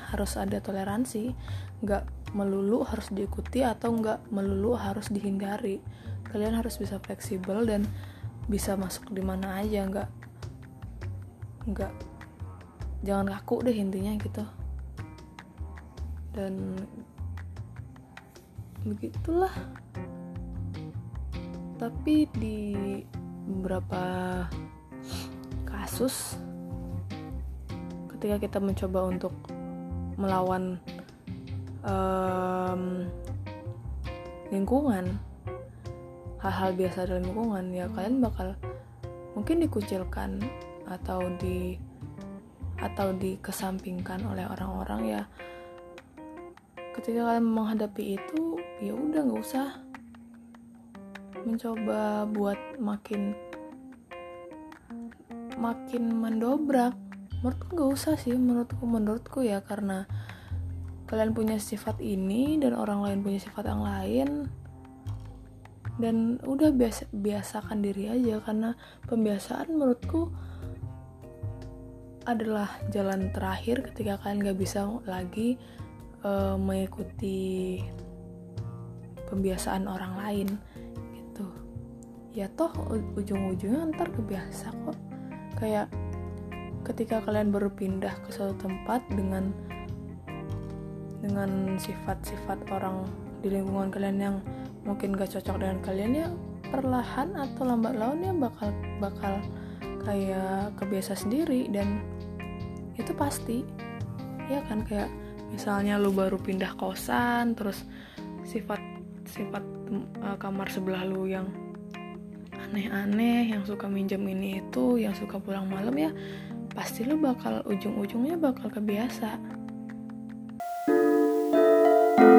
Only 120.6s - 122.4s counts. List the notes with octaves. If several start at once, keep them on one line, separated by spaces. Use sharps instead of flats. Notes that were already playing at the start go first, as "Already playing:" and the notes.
Already playing: F5
D4 F4 A4
D4 F4 A4 E5
F5
A3 C4 F4 A4 F#5